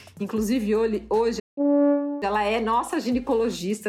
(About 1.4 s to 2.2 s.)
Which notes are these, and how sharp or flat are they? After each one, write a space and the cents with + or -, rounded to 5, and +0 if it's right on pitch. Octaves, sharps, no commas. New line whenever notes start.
D4 -40